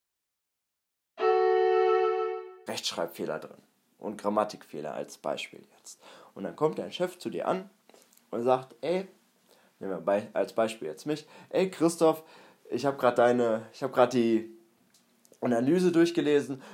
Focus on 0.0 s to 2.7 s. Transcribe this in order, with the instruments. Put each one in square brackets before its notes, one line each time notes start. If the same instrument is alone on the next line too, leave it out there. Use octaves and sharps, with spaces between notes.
[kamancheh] F#4 A4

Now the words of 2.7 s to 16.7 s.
Rechtschreibfehler drin und Grammatikfehler als Beispiel jetzt. Und dann kommt dein Chef zu dir an und sagt, ey, nehmen wir als Beispiel jetzt mich, ey Christoph, ich habe gerade deine, ich habe gerade die Analyse durchgelesen